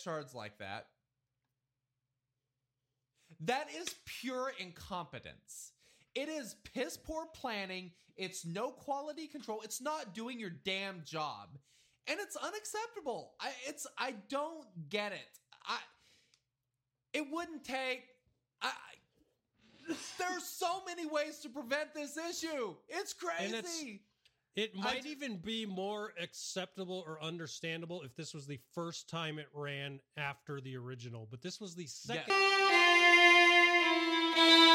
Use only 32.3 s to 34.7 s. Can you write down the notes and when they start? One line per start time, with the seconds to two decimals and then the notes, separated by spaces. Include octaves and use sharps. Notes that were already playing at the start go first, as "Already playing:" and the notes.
Already playing: G4
32.71 F4
33.80 E4
34.34 E4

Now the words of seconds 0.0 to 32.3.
shards like that, that is pure incompetence. It is piss poor planning. It's no quality control. It's not doing your damn job. And it's unacceptable. I it's I don't get it. I it wouldn't take I there's so many ways to prevent this issue. It's crazy. It might even be more acceptable or understandable if this was the first time it ran after the original, but this was the second